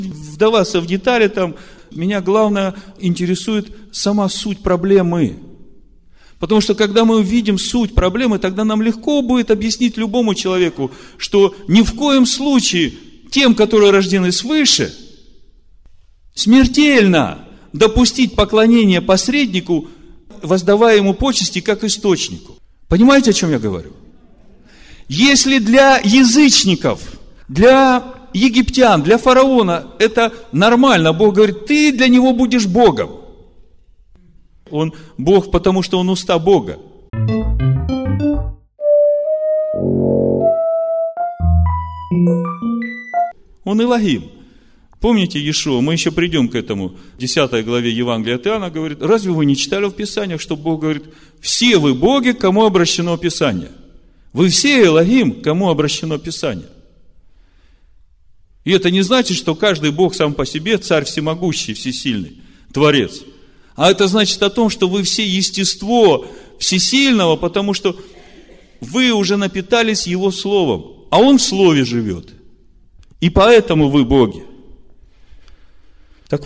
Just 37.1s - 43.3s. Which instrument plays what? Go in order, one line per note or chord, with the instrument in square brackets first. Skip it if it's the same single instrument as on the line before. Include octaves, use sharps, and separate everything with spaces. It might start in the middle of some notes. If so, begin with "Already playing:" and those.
[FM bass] A2
A3
A1
C3
D#2
C4
G2
D4
G1
[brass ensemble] D5
D#5
F#1
E5
[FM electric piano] F5
E2
B5
F3
B4
D6
A#3
B6
F5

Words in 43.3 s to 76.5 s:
Он Илогим. Помните Иешуа, мы еще придем к этому, в 10 главе Евангелия от Иоанна говорит, разве вы не читали в Писаниях, что Бог говорит, все вы боги, кому обращено Писание– вы все Элогим, кому обращено Писание. И это не значит, что каждый Бог сам по себе царь всемогущий, всесильный, творец. А это значит о том, что вы все естество всесильного, потому что вы уже напитались Его Словом, а Он в Слове живет. И поэтому вы боги. Так